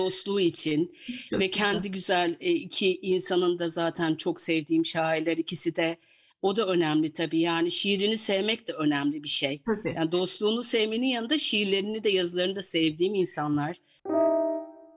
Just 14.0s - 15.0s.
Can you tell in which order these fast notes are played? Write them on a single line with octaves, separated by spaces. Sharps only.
G4 D#4 E4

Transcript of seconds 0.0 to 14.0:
dostluğu için Çok ve güzel. kendi güzel e, iki insanın da zaten çok sevdiğim şairler ikisi de o da önemli tabii yani şiirini sevmek de önemli bir şey. Tabii. Yani dostluğunu sevmenin yanında şiirlerini de yazılarını da sevdiğim insanlar.